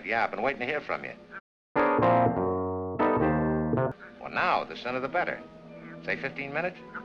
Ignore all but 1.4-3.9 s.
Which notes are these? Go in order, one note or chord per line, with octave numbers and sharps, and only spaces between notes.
B3 D4 G#4 A#4 C5 C#5
A#2 F3 C4 E4 A#5
F#2
G3 B3 D#4 A4 E5
D#2 D#3 G4 C5 A5
C3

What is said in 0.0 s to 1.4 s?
Yeah, I've been waiting to hear from you.